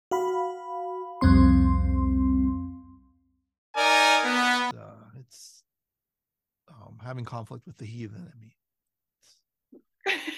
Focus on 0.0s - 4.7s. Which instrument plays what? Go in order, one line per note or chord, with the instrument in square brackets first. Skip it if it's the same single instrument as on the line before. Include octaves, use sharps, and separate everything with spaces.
[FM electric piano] F#4 F5 B5
C2 F2 G3 C4 C6
[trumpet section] D#4 A#4 D5 G#5
B3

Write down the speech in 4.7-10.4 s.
uh it's um having conflict with the heathen in me.